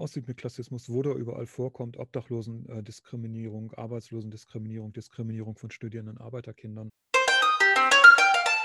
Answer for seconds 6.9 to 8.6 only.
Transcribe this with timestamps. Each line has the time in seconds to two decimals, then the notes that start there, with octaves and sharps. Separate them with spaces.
7.14 C5
7.28 G5
7.42 D#6
7.60 G4
7.76 C4
7.91 C#5
8.04 F6
8.18 G5
8.34 F5
8.46 A5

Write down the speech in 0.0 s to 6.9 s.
aussieht mit Klassismus, wo da überall vorkommt, Obdachlosendiskriminierung, Arbeitslosendiskriminierung, Diskriminierung von Studierenden, Arbeiterkindern